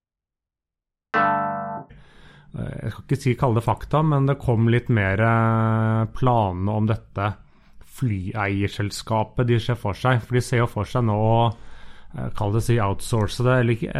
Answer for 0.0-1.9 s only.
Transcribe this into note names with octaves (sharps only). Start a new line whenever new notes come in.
G2 D3 A3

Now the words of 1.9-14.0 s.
eh, Jeg skal ikke si kalle det fakta, men det kom litt mer planer planene om dette flyeierselskapet de ser for seg. For de ser jo for seg nå å eh, kall det si outsource det, eller,